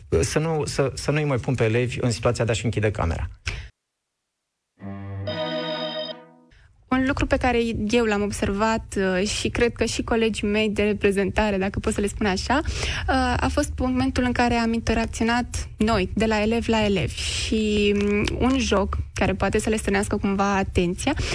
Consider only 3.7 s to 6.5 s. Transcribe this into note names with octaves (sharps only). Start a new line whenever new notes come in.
G2
E3 B3 D#4 D#5